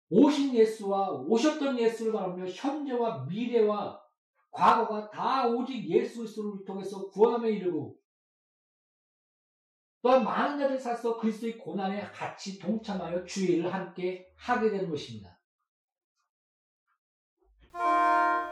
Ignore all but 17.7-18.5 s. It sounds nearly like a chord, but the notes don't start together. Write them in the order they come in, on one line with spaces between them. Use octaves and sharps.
F4 A#4 D#4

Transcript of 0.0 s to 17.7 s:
오신 예수와 오셨던 예수를 바라보며 현재와 미래와 과거가 다 오직 예수 그리스도를 통해서 구원함에 이르고 또한 많은 자들이 사서 그리스도의 고난에 같이 동참하여 주의 일을 함께 하게 되는 것입니다.